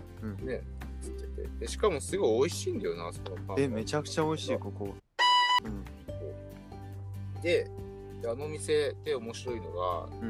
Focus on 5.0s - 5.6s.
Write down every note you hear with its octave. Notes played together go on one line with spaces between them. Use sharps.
B5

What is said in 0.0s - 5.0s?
うん。ねつけて。でしかもすごい美味しいんだよなそのパンが。えめちゃくちゃ美味しいここ。